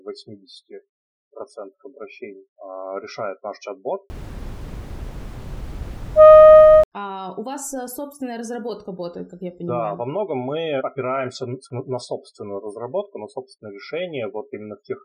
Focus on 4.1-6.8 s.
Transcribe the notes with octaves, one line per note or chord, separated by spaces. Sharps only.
D#5